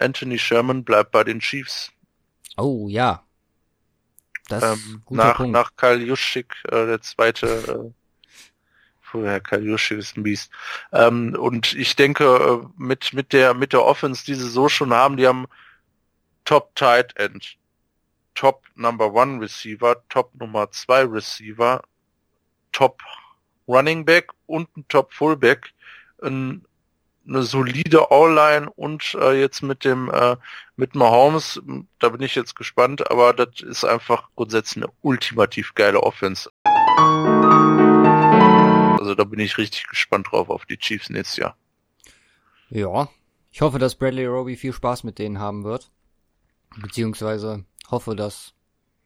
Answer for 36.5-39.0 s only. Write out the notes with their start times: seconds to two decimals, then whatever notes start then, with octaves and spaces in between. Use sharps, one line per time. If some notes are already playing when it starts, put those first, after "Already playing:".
36.66 G#5
36.76 A5
36.87 B5
36.97 D#3 C#6
37.25 A3 D#4 F#4
37.42 D#6
37.51 D#3 C#6
37.78 A3 D#4 F#4
38.04 D#3 A5
38.22 A5
38.32 F#3 A3
38.40 B5
38.58 D#3 B5